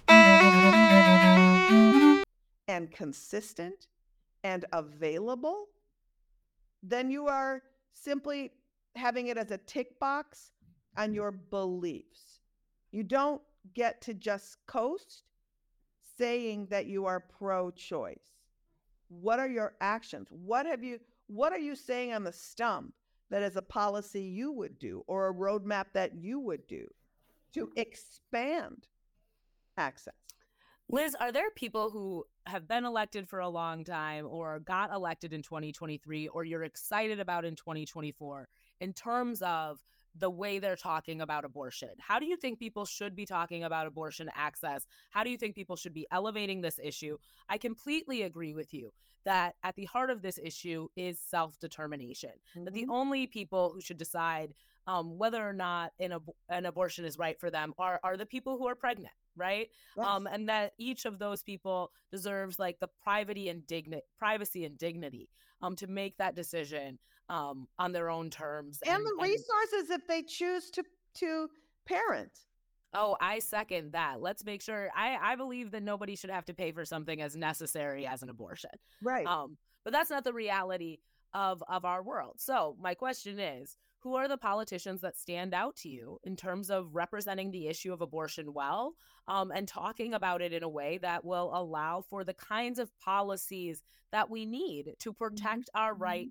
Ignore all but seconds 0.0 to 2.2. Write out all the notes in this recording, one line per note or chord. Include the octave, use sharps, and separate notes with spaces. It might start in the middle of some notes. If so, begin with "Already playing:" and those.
A3 E4
G3
G3 F#4
F#3
G3
A3 E4
G3
F#3
F#3
F#4
A3 G4
C#4
D4